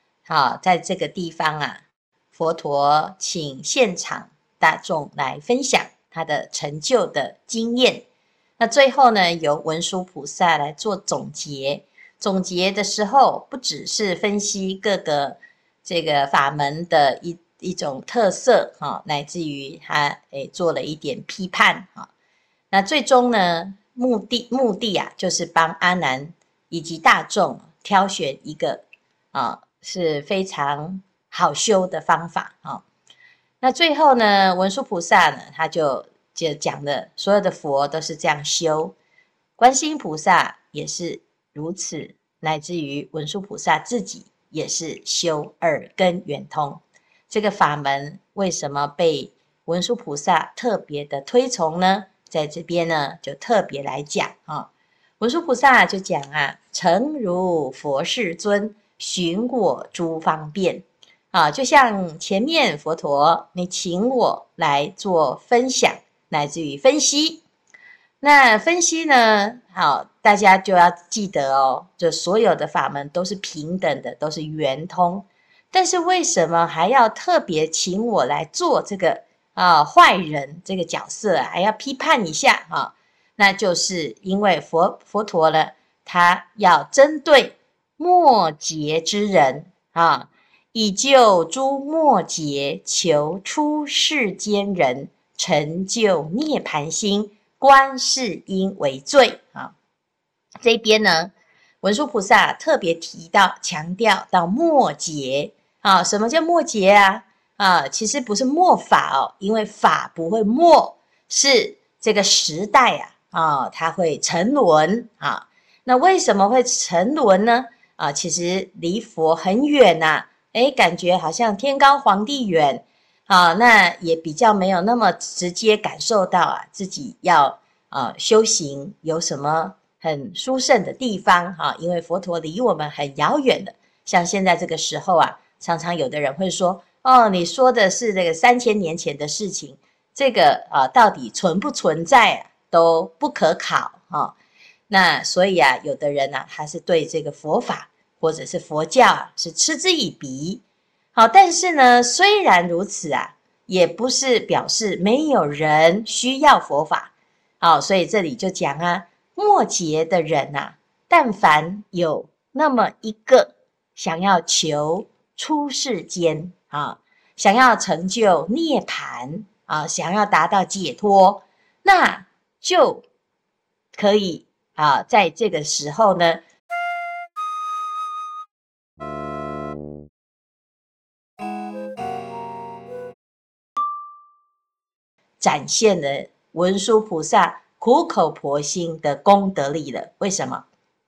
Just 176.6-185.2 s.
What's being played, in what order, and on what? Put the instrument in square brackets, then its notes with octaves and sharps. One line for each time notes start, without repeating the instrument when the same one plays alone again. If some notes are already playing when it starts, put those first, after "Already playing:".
[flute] F5
D#6
[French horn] D2 [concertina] F4 E5
[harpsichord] G#3 E4 [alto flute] F#5
[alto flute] C5
[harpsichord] F#2 C3 A#3 [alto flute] F#5
[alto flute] A#5
B4
[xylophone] D6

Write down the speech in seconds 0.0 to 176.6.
好，在这个地方啊。佛陀请现场大众来分享他的成就的经验。那最后呢，由文殊菩萨来做总结。总结的时候，不只是分析各个这个法门的一一种特色哈，乃至于他诶做了一点批判哈。那最终呢，目的目的啊，就是帮阿难以及大众挑选一个啊是非常。好修的方法啊，那最后呢，文殊菩萨呢，他就就讲了，所有的佛都是这样修，观世音菩萨也是如此，乃至于文殊菩萨自己也是修耳根圆通。这个法门为什么被文殊菩萨特别的推崇呢？在这边呢，就特别来讲啊，文殊菩萨就讲啊，诚如佛世尊，寻我诸方便。啊，就像前面佛陀，你请我来做分享，乃至于分析。那分析呢？好，大家就要记得哦，就所有的法门都是平等的，都是圆通。但是为什么还要特别请我来做这个啊坏人这个角色，还要批判一下啊？那就是因为佛佛陀呢，他要针对末劫之人啊。以救诸末劫求出世间人，成就涅槃心，观世音为最啊！这边呢，文殊菩萨特别提到，强调到末劫啊，什么叫末劫啊？啊，其实不是末法哦，因为法不会末，是这个时代啊啊，它会沉沦啊。那为什么会沉沦呢？啊，其实离佛很远呐、啊。哎，感觉好像天高皇帝远，啊，那也比较没有那么直接感受到啊，自己要啊修行有什么很殊胜的地方哈、啊，因为佛陀离我们很遥远的，像现在这个时候啊，常常有的人会说，哦，你说的是这个三千年前的事情，这个啊到底存不存在啊，都不可考啊，那所以啊，有的人呢、啊，还是对这个佛法。或者是佛教是嗤之以鼻，好，但是呢，虽然如此啊，也不是表示没有人需要佛法，好，所以这里就讲啊，末劫的人呐、啊，但凡有那么一个想要求出世间啊，想要成就涅槃啊，想要达到解脱，那就可以啊，在这个时候呢，